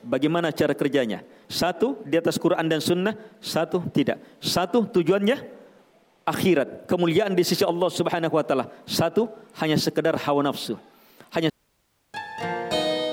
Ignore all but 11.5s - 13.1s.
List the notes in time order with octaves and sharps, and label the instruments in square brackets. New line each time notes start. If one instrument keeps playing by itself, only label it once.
[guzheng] G#5 A5
F3 A#3 A#5
[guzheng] B3 [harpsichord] D#4